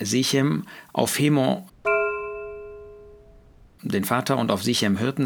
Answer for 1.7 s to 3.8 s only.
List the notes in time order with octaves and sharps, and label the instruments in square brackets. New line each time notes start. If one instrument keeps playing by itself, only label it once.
[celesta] G#4 E5 C6 F6 D7 E7